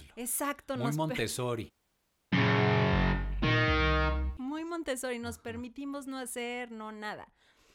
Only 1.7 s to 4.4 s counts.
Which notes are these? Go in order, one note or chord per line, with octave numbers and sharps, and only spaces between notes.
F#2 A#2 C#3
G1
A#2 D#3
C2